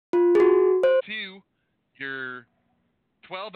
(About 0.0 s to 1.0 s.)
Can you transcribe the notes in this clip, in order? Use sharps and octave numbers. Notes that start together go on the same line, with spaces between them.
F4
G#4
F#4
C5